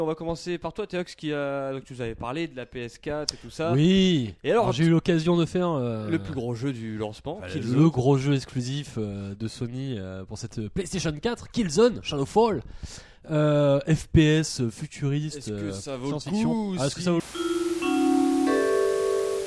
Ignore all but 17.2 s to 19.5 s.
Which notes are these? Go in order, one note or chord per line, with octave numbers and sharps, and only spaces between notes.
E4 F4
C#4 D#4 F4 F#5
G4 A4 B4 D5 E5 C#6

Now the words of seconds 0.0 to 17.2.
Et on va commencer par toi, Théox, qui a, donc tu nous avais parlé de la PS4 et tout ça. Oui. Et alors, j'ai eu l'occasion de faire euh, Le plus gros jeu du lancement, Enfin, Killzone. le gros jeu exclusif euh, de Sony euh, pour cette PlayStation 4, Killzone, Shadowfall, euh, FPS futuriste, Est-ce que euh, ça vaut le coup, Ah, Est-ce que ça vaut